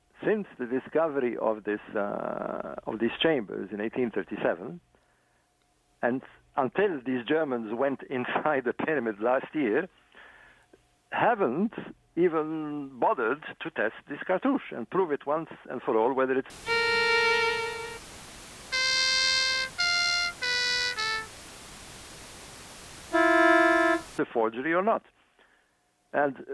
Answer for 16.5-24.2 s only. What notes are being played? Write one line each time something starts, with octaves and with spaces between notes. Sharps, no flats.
A4 A#4
C5
F5
B4
A4
E4 F4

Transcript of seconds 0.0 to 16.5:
since the discovery of, this, uh, of these chambers in 1837, and until these Germans went inside the pyramid last year, haven't even bothered to test this cartouche and prove it once and for all whether it's